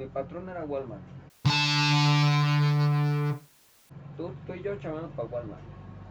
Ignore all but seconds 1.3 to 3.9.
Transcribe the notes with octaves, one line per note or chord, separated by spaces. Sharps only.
D3 A5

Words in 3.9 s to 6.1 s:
Tú, tú y yo chamamos para Walmart.